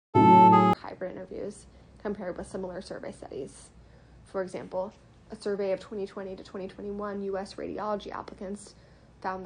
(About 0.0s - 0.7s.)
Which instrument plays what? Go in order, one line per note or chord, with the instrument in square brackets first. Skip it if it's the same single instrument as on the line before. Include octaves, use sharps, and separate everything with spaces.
[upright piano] A2 F#3 C#4 E4 [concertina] A4
[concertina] G#4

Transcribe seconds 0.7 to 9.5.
hybrid interviews compared with similar survey studies. For example, a survey of 2020 to 2021 US radiology applicants found